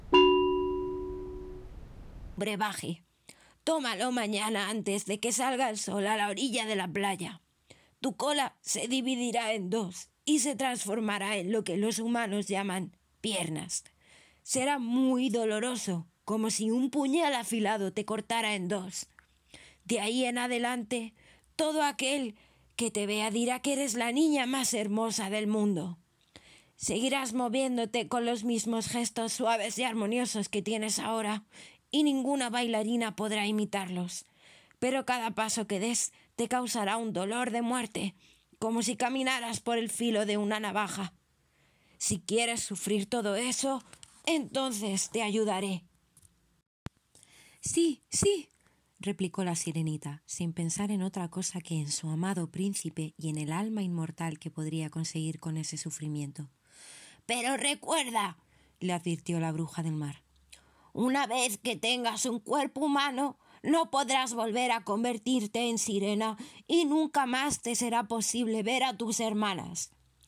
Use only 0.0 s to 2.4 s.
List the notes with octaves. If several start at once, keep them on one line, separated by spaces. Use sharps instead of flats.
D4 F#4 B5 F7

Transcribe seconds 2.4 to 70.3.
brebaje. Tómalo mañana antes de que salga el sol a la orilla de la playa. Tu cola se dividirá en dos y se transformará en lo que los humanos llaman piernas. Será muy doloroso, como si un puñal afilado te cortara en dos. De ahí en adelante, todo aquel que te vea dirá que eres la niña más hermosa del mundo. Seguirás moviéndote con los mismos gestos suaves y armoniosos que tienes ahora, y ninguna bailarina podrá imitarlos. Pero cada paso que des te causará un dolor de muerte, como si caminaras por el filo de una navaja. Si quieres sufrir todo eso, entonces te ayudaré. Sí, sí, replicó la sirenita, sin pensar en otra cosa que en su amado príncipe y en el alma inmortal que podría conseguir con ese sufrimiento. Pero recuerda, le advirtió la bruja del mar, una vez que tengas un cuerpo humano, no podrás volver a convertirte en sirena y nunca más te será posible ver a tus hermanas.